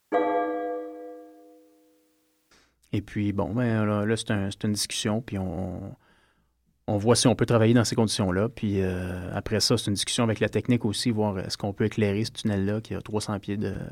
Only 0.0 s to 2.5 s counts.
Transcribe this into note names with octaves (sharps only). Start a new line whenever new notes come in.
D#4 G#4 B4 D5 F5 D6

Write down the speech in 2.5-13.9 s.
Et puis, bon, ben, là, là, c'est un- une discussion, puis on, on voit si on peut travailler dans ces conditions-là. Puis euh, après ça, c'est une discussion avec la technique aussi, voir est-ce qu'on peut éclairer ce tunnel-là qui a 300 pieds de,